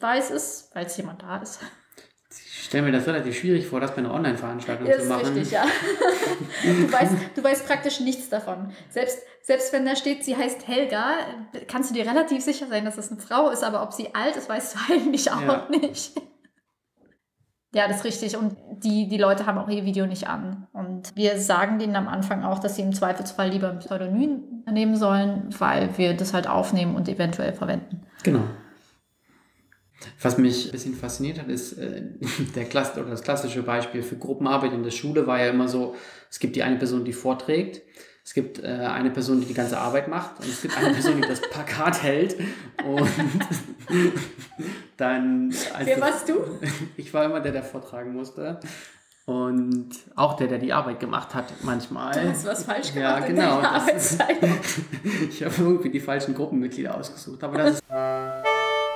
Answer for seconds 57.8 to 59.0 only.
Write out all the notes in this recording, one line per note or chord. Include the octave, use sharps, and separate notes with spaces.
C3 E5
A4 D5